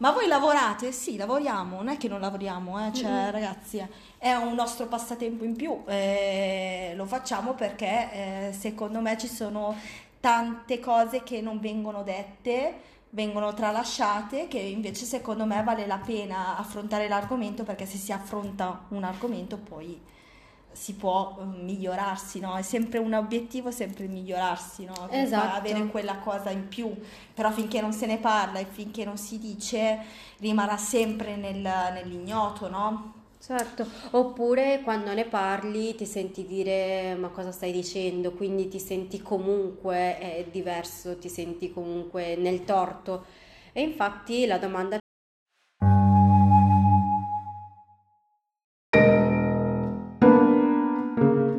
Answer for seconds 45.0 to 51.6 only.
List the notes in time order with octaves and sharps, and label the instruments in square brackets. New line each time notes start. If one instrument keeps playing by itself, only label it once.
[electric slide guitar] G2 [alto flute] G#5
[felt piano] E1 A#4 D#5 A#6 D7
A#3 B3 D4 B4
C#3 A#3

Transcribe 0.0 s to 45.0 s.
ma voi lavorate? Sì, lavoriamo, non è che non lavoriamo, eh, cioè, Mm-mm. ragazzi, eh, è un nostro passatempo in più, eh, lo facciamo perché eh, secondo me ci sono tante cose che non vengono dette, vengono tralasciate, che invece secondo me vale la pena affrontare l'argomento perché se si affronta un argomento poi si può eh, migliorarsi, no? È sempre un obiettivo, sempre migliorarsi, no? Esatto. Avere quella cosa in più, però finché non se ne parla e finché non si dice rimarrà sempre nel- nell'ignoto, no? certo. Oppure quando ne parli ti senti dire ma cosa stai dicendo, quindi ti senti comunque eh, diverso, ti senti comunque nel torto. E infatti la domanda